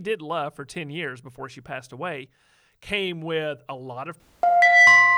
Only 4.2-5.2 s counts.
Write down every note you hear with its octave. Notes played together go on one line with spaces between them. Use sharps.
F5
B6
C6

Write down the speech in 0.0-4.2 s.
did love for ten years before she passed away, came with a lot of